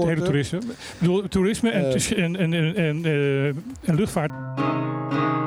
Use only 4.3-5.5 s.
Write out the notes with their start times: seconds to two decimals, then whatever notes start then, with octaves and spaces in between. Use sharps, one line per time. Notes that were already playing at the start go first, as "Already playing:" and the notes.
Already playing: C3
4.57 C3 D#3 G#3 C#4
5.11 C3 D#3 G#3 C#4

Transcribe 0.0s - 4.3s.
hele toerisme. Ik bedoel, toerisme en, Eh. en, en, en, en, eh, en luchtvaart